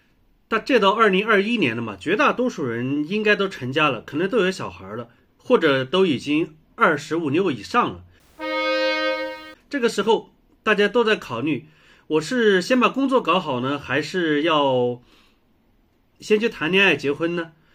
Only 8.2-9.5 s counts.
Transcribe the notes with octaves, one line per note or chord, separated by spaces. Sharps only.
D#4 C5